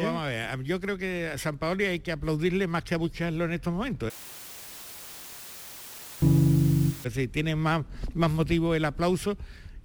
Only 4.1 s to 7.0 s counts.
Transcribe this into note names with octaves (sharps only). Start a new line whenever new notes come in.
F#1 C#3 E3